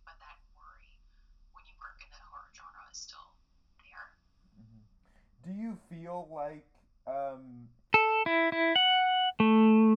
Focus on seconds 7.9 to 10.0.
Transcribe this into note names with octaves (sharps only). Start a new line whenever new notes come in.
A4
E4
E4
F#5
A3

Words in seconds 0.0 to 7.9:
but that worry when you work in the horror genre is still there. Do you feel like um,